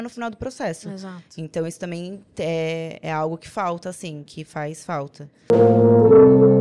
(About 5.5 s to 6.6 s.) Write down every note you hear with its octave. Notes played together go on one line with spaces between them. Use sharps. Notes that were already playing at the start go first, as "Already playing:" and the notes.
Already playing: A2 F3 A#3 A#4
C3 G3 C4 A4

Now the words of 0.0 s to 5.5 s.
no final do processo. Exato. Então, isso também é, é algo que falta, assim, que faz falta.